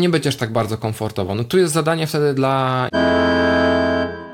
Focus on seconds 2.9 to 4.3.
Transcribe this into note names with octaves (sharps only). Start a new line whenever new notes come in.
F2 G#3 A3 E4 G6